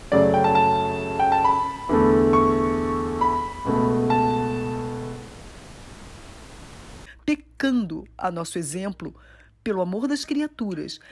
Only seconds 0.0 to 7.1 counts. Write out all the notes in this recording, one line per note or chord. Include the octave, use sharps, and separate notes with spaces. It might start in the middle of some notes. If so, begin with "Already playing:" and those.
F#2 C#3 F#3 A3 D5
G5
A5
A5
G5
A5
B5
E2 D3 A3
C#6
B5
C#2 B2 A3
A5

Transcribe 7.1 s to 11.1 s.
pecando a nosso exemplo pelo amor das criaturas,